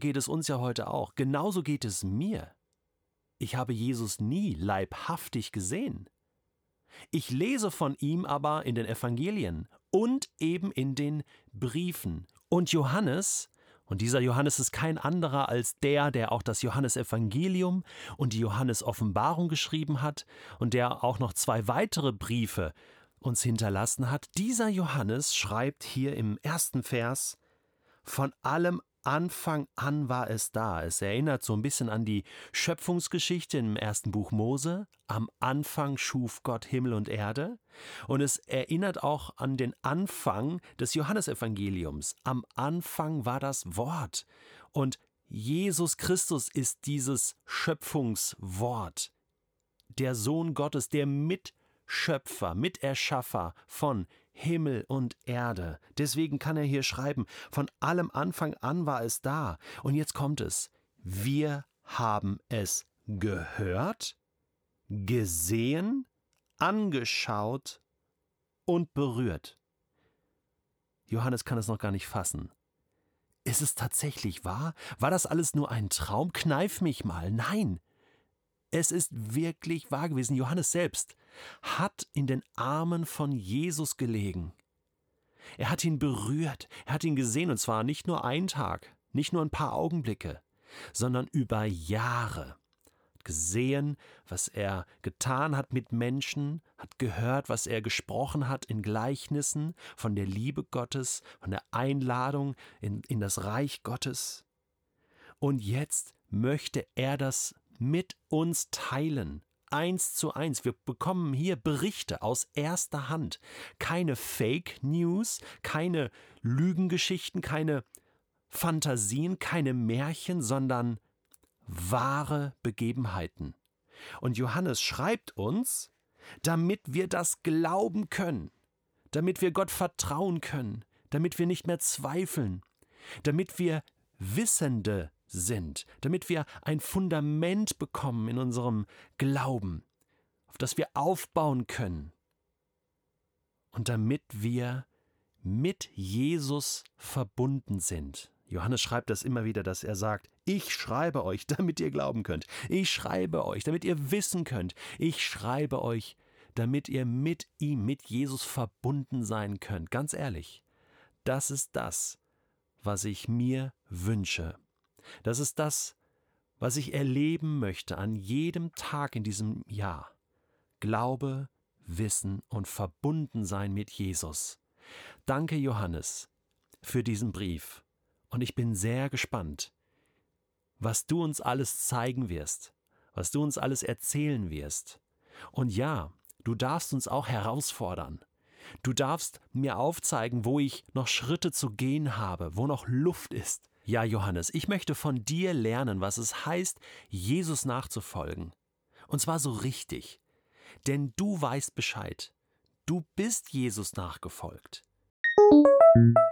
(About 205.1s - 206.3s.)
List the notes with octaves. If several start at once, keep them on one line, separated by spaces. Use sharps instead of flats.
A#6
G#4
D4
C#5
E5
A#2
E5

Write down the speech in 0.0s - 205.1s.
geht es uns ja heute auch. Genauso geht es mir. Ich habe Jesus nie leibhaftig gesehen. Ich lese von ihm aber in den Evangelien und eben in den Briefen. Und Johannes, und dieser Johannes ist kein anderer als der, der auch das Johannesevangelium und die Johannes-Offenbarung geschrieben hat und der auch noch zwei weitere Briefe uns hinterlassen hat. Dieser Johannes schreibt hier im ersten Vers, von allem Anfang an war es da. Es erinnert so ein bisschen an die Schöpfungsgeschichte im ersten Buch Mose. Am Anfang schuf Gott Himmel und Erde. Und es erinnert auch an den Anfang des Johannesevangeliums. Am Anfang war das Wort. Und Jesus Christus ist dieses Schöpfungswort. Der Sohn Gottes, der Mitschöpfer, Miterschaffer von Himmel und Erde. Deswegen kann er hier schreiben, von allem Anfang an war es da. Und jetzt kommt es. Wir haben es gehört, gesehen, angeschaut und berührt. Johannes kann es noch gar nicht fassen. Ist es tatsächlich wahr? War das alles nur ein Traum? Kneif mich mal. Nein, es ist wirklich wahr gewesen. Johannes selbst hat in den Armen von Jesus gelegen. Er hat ihn berührt, er hat ihn gesehen, und zwar nicht nur einen Tag, nicht nur ein paar Augenblicke, sondern über Jahre. Hat gesehen, was er getan hat mit Menschen, hat gehört, was er gesprochen hat in Gleichnissen von der Liebe Gottes, von der Einladung in, in das Reich Gottes. Und jetzt möchte er das mit uns teilen. Eins zu eins. Wir bekommen hier Berichte aus erster Hand. Keine Fake News, keine Lügengeschichten, keine Fantasien, keine Märchen, sondern wahre Begebenheiten. Und Johannes schreibt uns, damit wir das glauben können, damit wir Gott vertrauen können, damit wir nicht mehr zweifeln, damit wir Wissende sind, damit wir ein Fundament bekommen in unserem Glauben, auf das wir aufbauen können und damit wir mit Jesus verbunden sind. Johannes schreibt das immer wieder, dass er sagt, ich schreibe euch, damit ihr glauben könnt. Ich schreibe euch, damit ihr wissen könnt. Ich schreibe euch, damit ihr mit ihm, mit Jesus verbunden sein könnt. Ganz ehrlich, das ist das, was ich mir wünsche. Das ist das, was ich erleben möchte an jedem Tag in diesem Jahr. Glaube, Wissen und verbunden sein mit Jesus. Danke, Johannes, für diesen Brief. Und ich bin sehr gespannt, was du uns alles zeigen wirst, was du uns alles erzählen wirst. Und ja, du darfst uns auch herausfordern. Du darfst mir aufzeigen, wo ich noch Schritte zu gehen habe, wo noch Luft ist, ja, Johannes, ich möchte von dir lernen, was es heißt, Jesus nachzufolgen. Und zwar so richtig. Denn du weißt Bescheid. Du bist Jesus nachgefolgt.